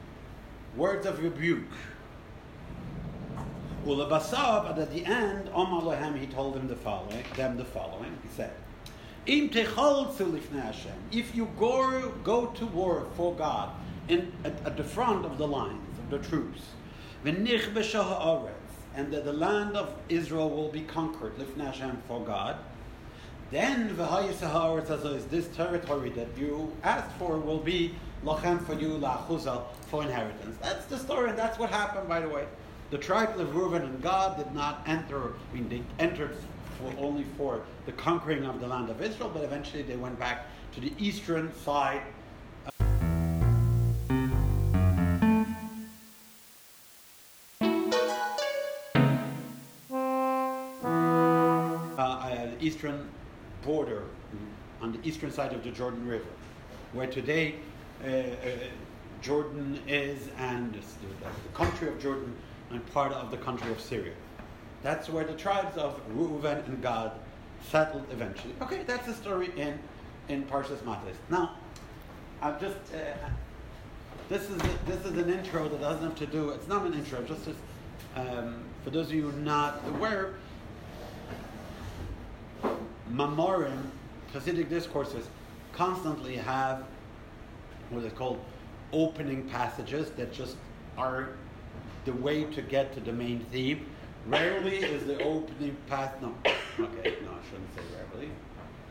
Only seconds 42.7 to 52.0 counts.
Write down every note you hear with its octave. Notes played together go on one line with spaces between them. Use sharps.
G#1
E2
A#1
C3
G1
F#2
F2
A3
A3 E4 F#4
A#4 B4 D#5 A5 C#6 G6
G#5 B5 F#6
C#5 D5
C#3 E3 A3 B3 C4 D#4
C4
E3 B3